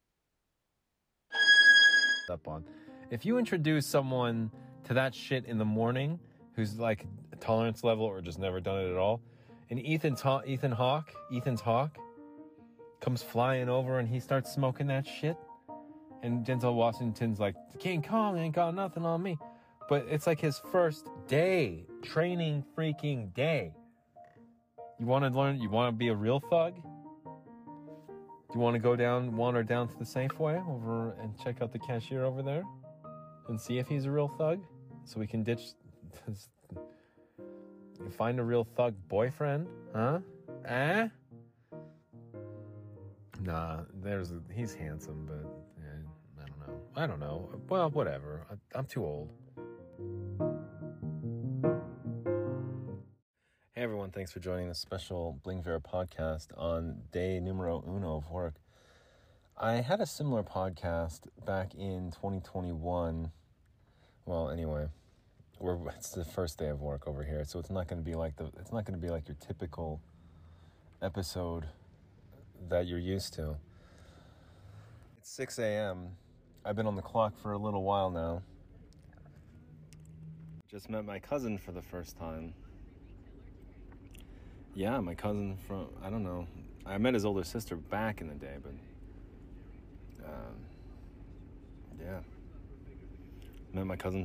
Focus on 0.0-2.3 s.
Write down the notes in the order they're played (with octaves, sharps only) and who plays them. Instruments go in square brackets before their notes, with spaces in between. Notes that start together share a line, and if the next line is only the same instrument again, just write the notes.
[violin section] G#6